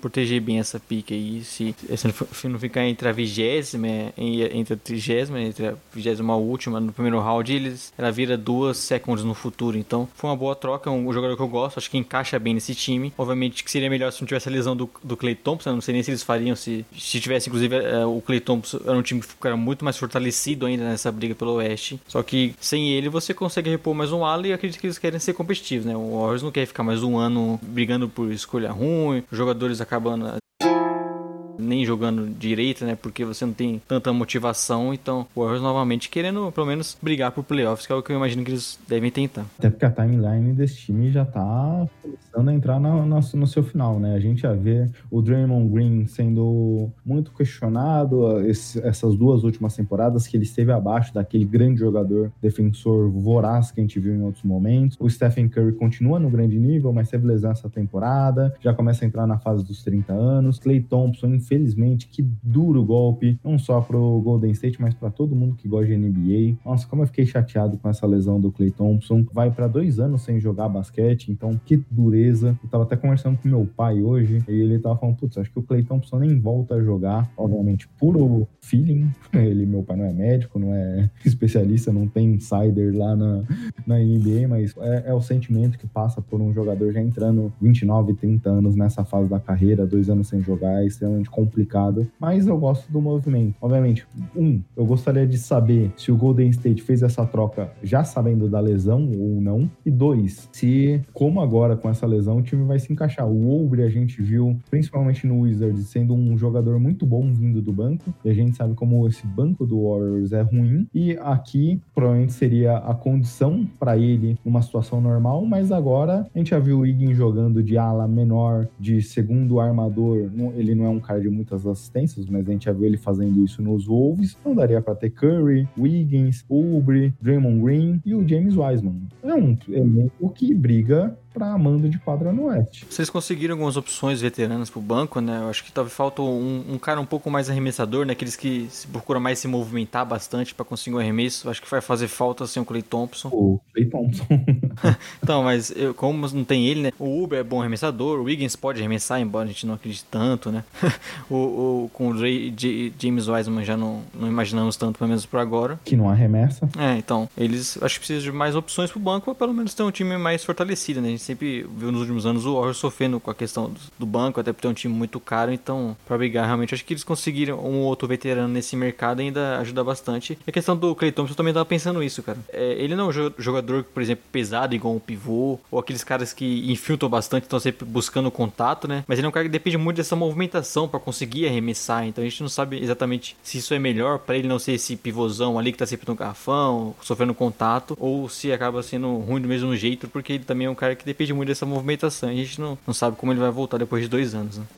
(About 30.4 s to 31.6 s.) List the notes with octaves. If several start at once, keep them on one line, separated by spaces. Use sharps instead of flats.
F3 E4 G#5 A5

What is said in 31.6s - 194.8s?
nem jogando direito, né? Porque você não tem tanta motivação. Então, o Warriors novamente querendo, pelo menos, brigar por playoffs, que é o que eu imagino que eles devem tentar. Até porque a timeline desse time já tá começando a entrar no, no, no seu final, né? A gente já vê o Draymond Green sendo muito questionado esse, essas duas últimas temporadas, que ele esteve abaixo daquele grande jogador defensor voraz que a gente viu em outros momentos. O Stephen Curry continua no grande nível, mas teve lesão essa temporada, já começa a entrar na fase dos 30 anos. Clay Thompson, infelizmente, que duro golpe, não só pro Golden State, mas para todo mundo que gosta de NBA. Nossa, como eu fiquei chateado com essa lesão do Clay Thompson. Vai para dois anos sem jogar basquete, então que dureza. Eu tava até conversando com meu pai hoje, e ele tava falando, putz, acho que o Clay Thompson nem volta a jogar. Obviamente, puro feeling. Ele, meu pai não é médico, não é especialista, não tem insider lá na, na NBA, mas é, é o sentimento que passa por um jogador já entrando 29, 30 anos nessa fase da carreira, dois anos sem jogar, é extremamente complicado. Mas eu gosto do movimento. Obviamente, um, eu gostaria de saber se o Golden State fez essa troca já sabendo da lesão ou não. E dois, se, como agora com essa lesão, o time vai se encaixar. O Oubre a gente viu, principalmente no Wizards, sendo um jogador muito bom vindo do banco. E a gente sabe como esse banco do Warriors é ruim. E aqui, provavelmente seria a condição para ele numa situação normal. Mas agora a gente já viu o Wiggins jogando de ala menor, de segundo armador. Ele não é um cara de muitas assistências, mas a gente já viu ele fazendo isso nos Wolves. Não daria para ter Curry, Wiggins, Oubre, Draymond Green e o James Wiseman. É um elenco que briga para mando de quadra no Oeste. Vocês conseguiram algumas opções veteranas pro banco, né? Eu acho que talvez falta um, um, cara um pouco mais arremessador, né? Aqueles que se procuram mais se movimentar bastante para conseguir um arremesso. Acho que vai fazer falta sem o Clay Thompson. O Clay Thompson. então, mas eu, como não tem ele, né? O Uber é bom arremessador, o Wiggins pode arremessar, embora a gente não acredite tanto, né? o, o, com o Ray, J, James Wiseman já não, não imaginamos tanto, pelo menos por agora. Que não arremessa. É, então, eles acho que precisam de mais opções pro banco, ou pelo menos ter um time mais fortalecido, né? Sempre viu nos últimos anos o Warriors sofrendo com a questão do, banco, até por ter um time muito caro, então, pra brigar, realmente, acho que eles conseguiram um ou outro veterano nesse mercado ainda ajuda bastante. E a questão do Clay Thompson, eu também tava pensando isso, cara. É, ele não é um jogador, por exemplo, pesado, igual um pivô, ou aqueles caras que infiltram bastante, estão sempre buscando contato, né? Mas ele é um cara que depende muito dessa movimentação para conseguir arremessar, então a gente não sabe exatamente se isso é melhor para ele não ser esse pivôzão ali que tá sempre no garrafão, sofrendo contato, ou se acaba sendo ruim do mesmo jeito, porque ele também é um cara que depende muito dessa movimentação. E a gente não, não sabe como ele vai voltar depois de dois anos, né?